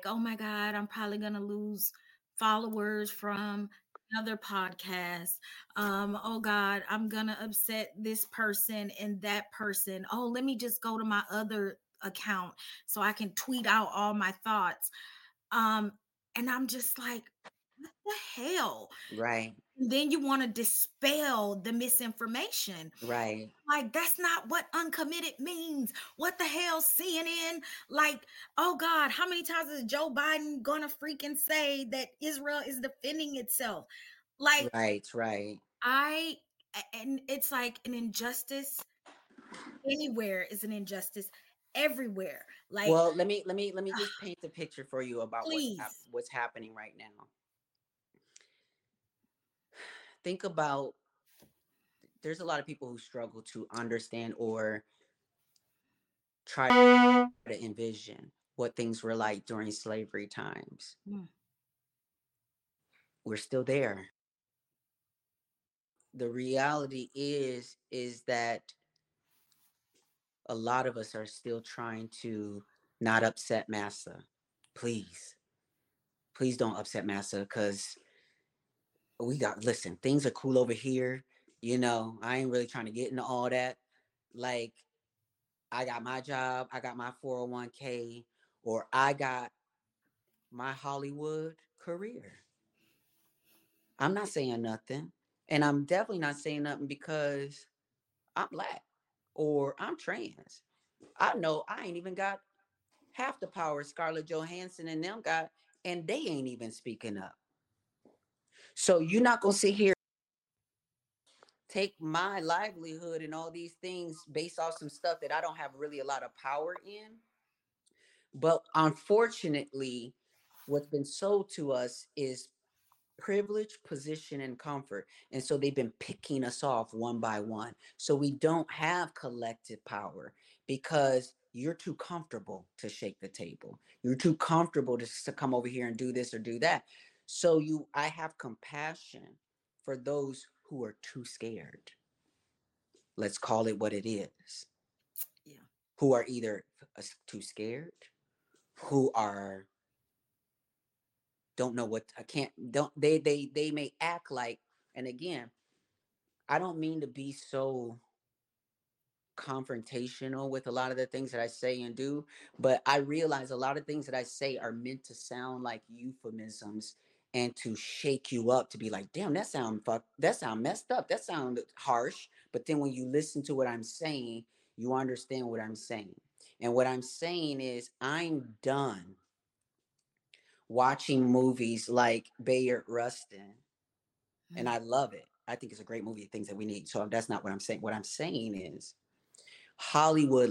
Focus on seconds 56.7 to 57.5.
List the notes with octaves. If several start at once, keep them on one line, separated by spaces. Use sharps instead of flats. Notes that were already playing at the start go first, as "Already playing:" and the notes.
Already playing: B3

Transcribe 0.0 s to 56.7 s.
oh my God, I'm probably going to lose followers from another podcast. Um, oh God, I'm going to upset this person and that person. Oh, let me just go to my other account so I can tweet out all my thoughts. Um, and I'm just like, what the hell? Right. And then you want to dispel the misinformation. Right. Like, that's not what uncommitted means. What the hell, CNN? Like, oh God, how many times is Joe Biden gonna freaking say that Israel is defending itself? Like, right, right. I, and it's like an injustice anywhere is an injustice everywhere. Like, well, let me let me let me just paint the picture for you about what's, what's happening right now. Think about there's a lot of people who struggle to understand or try